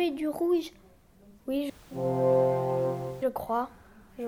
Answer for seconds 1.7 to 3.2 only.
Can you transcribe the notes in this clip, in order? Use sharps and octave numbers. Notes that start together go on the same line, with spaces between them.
C3 F3 C4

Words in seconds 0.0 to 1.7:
et du rouge. Oui,